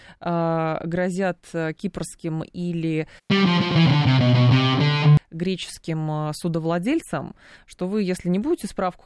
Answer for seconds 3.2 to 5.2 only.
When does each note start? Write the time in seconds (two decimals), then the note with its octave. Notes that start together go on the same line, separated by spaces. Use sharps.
3.31 G3
3.46 F3
3.61 F3
3.71 F3
3.76 E3
3.86 C3
3.90 D3
4.06 C3
4.20 B2
4.35 B2
4.51 C3
4.80 D3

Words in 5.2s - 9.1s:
греческим судовладельцам, что вы, если не будете справку